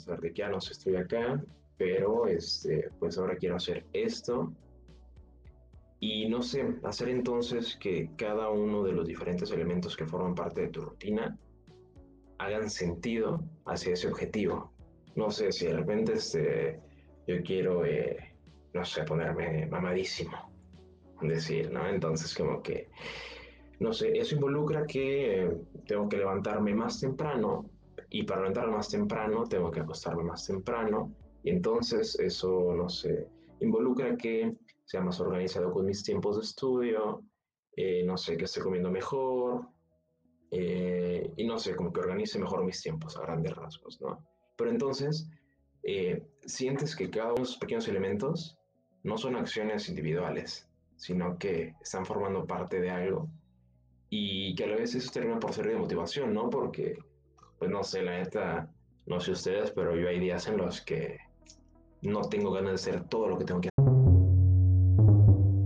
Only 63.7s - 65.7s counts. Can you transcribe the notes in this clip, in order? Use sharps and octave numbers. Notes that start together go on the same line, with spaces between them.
C#3
C3
F#2
A2
G#2
G2